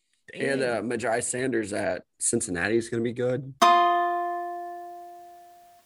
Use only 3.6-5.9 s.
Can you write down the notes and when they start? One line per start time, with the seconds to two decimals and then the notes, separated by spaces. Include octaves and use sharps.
3.62 F4 C6 D#6